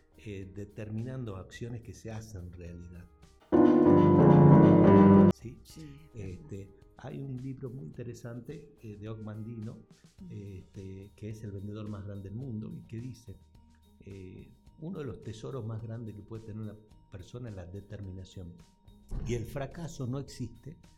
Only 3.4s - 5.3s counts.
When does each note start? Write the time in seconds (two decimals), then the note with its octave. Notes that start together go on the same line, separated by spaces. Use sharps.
3.52 D#2 D#3 B3 D4 F4
3.86 G2 D3 F3
4.18 G1 F2 D3 F3 G#3
4.51 G#1 G#2 F3
4.84 G2 D#3 G3
5.16 F3